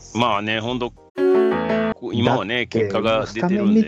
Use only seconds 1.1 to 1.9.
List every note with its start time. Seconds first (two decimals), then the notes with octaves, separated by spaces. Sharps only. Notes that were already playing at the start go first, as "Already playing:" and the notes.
1.17 C#4 F#4
1.34 A3
1.51 E2
1.69 A3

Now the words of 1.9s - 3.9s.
今はね、結果が出てるんで、ね。